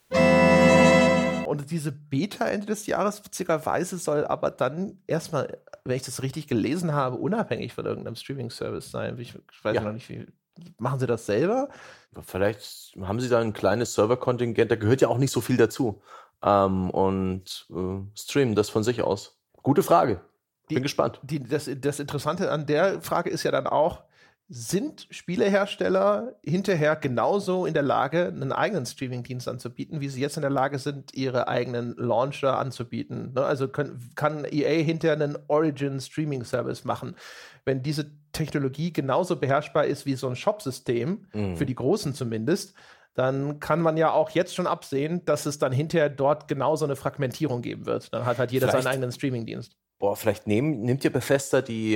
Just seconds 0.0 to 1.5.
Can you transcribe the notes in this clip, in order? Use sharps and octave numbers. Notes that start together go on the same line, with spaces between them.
F2 E3 G3 B3 C5 E5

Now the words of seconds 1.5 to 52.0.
Und diese Beta Ende des Jahres witzigerweise soll aber dann erstmal, wenn ich das richtig gelesen habe, unabhängig von irgendeinem Streaming-Service sein. Ich, ich weiß ja. noch nicht, wie, Machen Sie das selber? Vielleicht haben Sie da ein kleines Serverkontingent, da gehört ja auch nicht so viel dazu. Ähm, und äh, streamen das von sich aus. Gute Frage. Bin die, gespannt. Die, das, das Interessante an der Frage ist ja dann auch, sind Spielehersteller hinterher genauso in der Lage, einen eigenen Streaming-Dienst anzubieten, wie sie jetzt in der Lage sind, ihre eigenen Launcher anzubieten? Ne? Also können, kann EA hinterher einen Origin-Streaming-Service machen? Wenn diese Technologie genauso beherrschbar ist wie so ein Shop-System, mhm. für die Großen zumindest, dann kann man ja auch jetzt schon absehen, dass es dann hinterher dort genauso eine Fragmentierung geben wird. Dann hat halt jeder Vielleicht seinen eigenen Streaming-Dienst boah, vielleicht nehmen, nimmt ihr Bethesda die